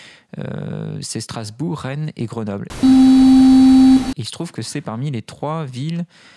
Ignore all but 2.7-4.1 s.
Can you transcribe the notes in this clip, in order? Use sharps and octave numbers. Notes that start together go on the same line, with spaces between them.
C4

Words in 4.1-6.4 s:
Et il se trouve que c'est parmi les trois villes